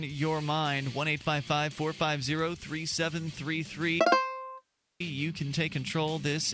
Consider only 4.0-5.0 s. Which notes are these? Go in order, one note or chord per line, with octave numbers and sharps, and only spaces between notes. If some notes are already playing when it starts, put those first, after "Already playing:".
E5
F5
C5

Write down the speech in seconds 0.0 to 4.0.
your mind. 1 855 450 3733.